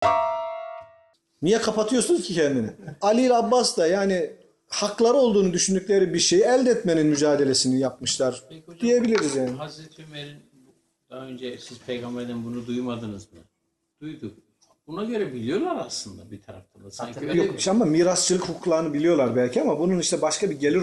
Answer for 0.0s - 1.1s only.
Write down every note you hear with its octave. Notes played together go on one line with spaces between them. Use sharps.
E5 F5 A#5 C#6 D6